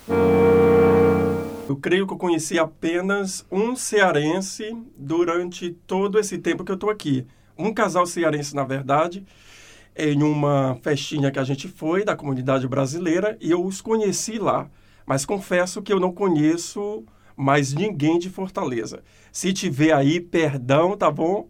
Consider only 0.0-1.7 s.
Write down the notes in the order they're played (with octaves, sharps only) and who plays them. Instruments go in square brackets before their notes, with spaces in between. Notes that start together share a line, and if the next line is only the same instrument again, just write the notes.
[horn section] F#2 A2 D#3 A#3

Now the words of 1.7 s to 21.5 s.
Eu creio que eu conheci apenas um cearense durante todo esse tempo que eu estou aqui. Um casal cearense, na verdade, em uma festinha que a gente foi da comunidade brasileira e eu os conheci lá. Mas confesso que eu não conheço mais ninguém de Fortaleza. Se tiver aí, perdão, tá bom?